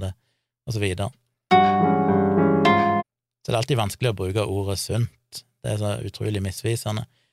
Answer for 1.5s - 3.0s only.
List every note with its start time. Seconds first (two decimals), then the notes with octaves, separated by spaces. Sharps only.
1.51 G2 F#4
1.80 E3 G#3 C#4
2.08 G2
2.37 E3 G#3 C#4
2.65 G#2 F4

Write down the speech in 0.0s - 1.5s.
det, og så videre.